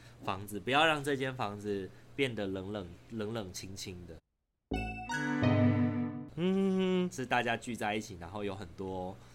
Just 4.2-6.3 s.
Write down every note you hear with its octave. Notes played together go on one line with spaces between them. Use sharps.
A1 F#5 E7
D3 B3 A#5 F#6 G#6
G#2 C3 D#5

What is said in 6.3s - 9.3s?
嗯，是大家聚在一起，然后有很多。